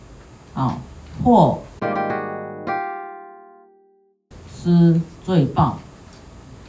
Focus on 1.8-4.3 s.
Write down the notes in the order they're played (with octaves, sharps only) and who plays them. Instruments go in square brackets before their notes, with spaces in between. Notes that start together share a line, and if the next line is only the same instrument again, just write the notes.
[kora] G#2 D#3 G3 A#3 F4 G4
F4 G4
F#4 G#4
F4 G4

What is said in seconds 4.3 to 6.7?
失罪报，